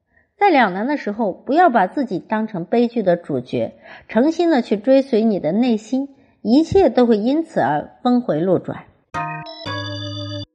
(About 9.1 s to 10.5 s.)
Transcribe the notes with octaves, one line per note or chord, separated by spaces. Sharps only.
D#3 D#4 F4
E5
G#2 D4 B4 C#5 D5